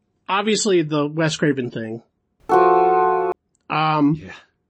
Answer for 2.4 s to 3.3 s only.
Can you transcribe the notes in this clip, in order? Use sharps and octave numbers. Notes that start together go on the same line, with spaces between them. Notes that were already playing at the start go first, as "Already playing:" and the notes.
F3 F#4 A4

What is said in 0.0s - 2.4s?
Obviously the Wes Craven thing.